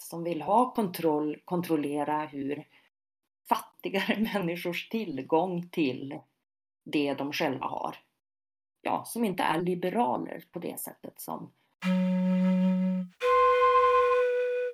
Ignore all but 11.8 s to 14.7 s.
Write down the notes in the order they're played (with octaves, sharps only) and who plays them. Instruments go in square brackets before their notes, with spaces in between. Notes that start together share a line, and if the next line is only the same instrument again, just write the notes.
[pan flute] F#3
[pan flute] B4 [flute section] C6